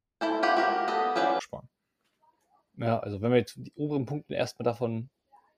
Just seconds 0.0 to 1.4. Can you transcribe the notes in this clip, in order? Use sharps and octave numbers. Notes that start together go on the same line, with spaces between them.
E4 A4 C5
F4 G4 F#5
F#4 G4 A#4
B3 A4 D#5
F#3 C#4 B4 C5 D5